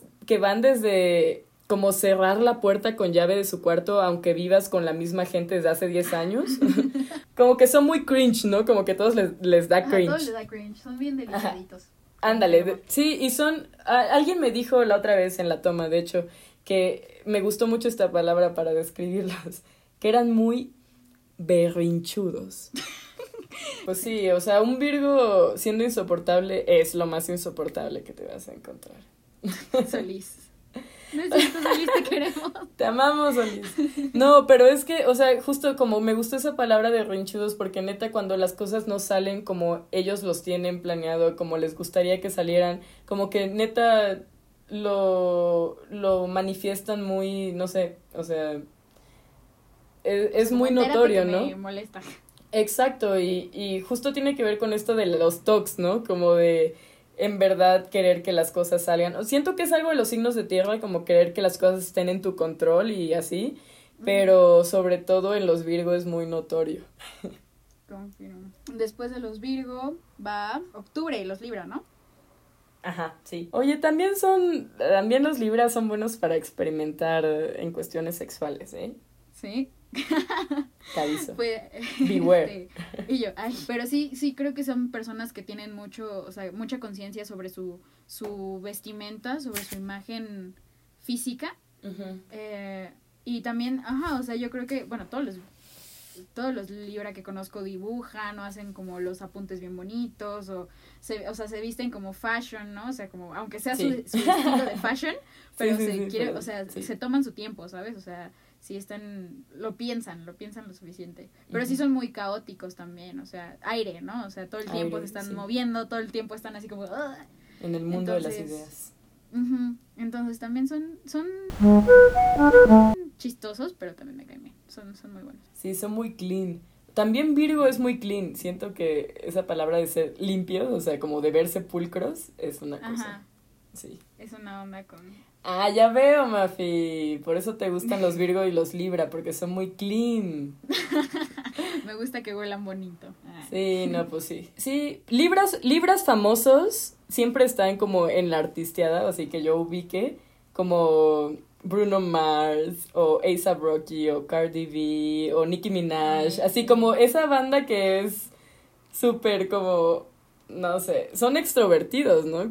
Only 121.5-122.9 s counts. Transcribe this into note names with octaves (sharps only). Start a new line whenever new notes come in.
G#3
B4
F#5
D4
B4
A3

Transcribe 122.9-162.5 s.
chistosos, pero también me caen bien. Son, son muy buenos. Sí, son muy clean. También Virgo es muy clean. Siento que esa palabra de ser limpios, o sea, como de ver sepulcros, es una cosa. Ajá. Sí. Es una onda con... Ah, ya veo, Mafi. Por eso te gustan los Virgo y los Libra, porque son muy clean. Me gusta que huelan bonito. Ah. Sí, no, pues sí. Sí, Libras, Libras famosos siempre están como en la artisteada, así que yo ubique como Bruno Mars o A$AP Rocky o Cardi B o Nicki Minaj, así como esa banda que es súper como, no sé, son extrovertidos, ¿no?